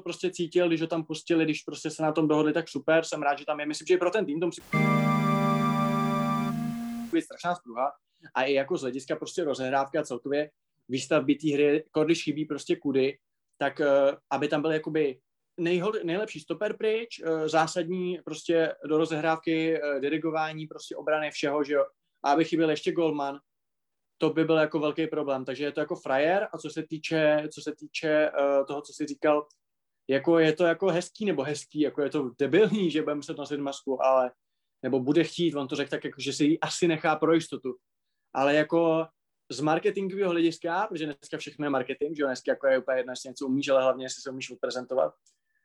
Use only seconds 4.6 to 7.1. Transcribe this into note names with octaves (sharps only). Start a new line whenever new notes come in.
D#3 G3 G#3 A#3 D6 C7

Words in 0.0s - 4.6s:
prostě cítil, když ho tam pustili, když prostě se na tom dohodli, tak super, jsem rád, že tam je. Myslím, že pro ten tým to musí